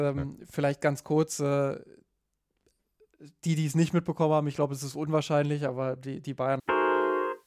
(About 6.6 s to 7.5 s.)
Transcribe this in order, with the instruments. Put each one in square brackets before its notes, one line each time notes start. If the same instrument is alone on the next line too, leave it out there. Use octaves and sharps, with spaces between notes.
[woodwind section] A3 D#4 F#4 [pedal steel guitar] G#4 A#4 C5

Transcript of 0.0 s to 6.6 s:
Ähm, ja. Vielleicht ganz kurz. Äh, die, die es nicht mitbekommen haben, ich glaube, es ist unwahrscheinlich, aber die, die Bayern